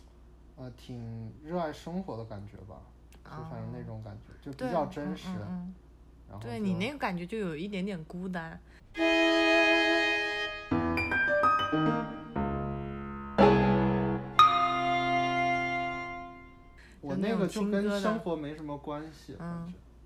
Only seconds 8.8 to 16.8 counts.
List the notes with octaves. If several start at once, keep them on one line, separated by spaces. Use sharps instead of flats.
E4 G#4 D#5
E2
D7
G6
D5
D#6
F#7
D#3
A#3
C#2
C2 B3 E4 G#4 C#5 A5
C3 F4 F5 D#6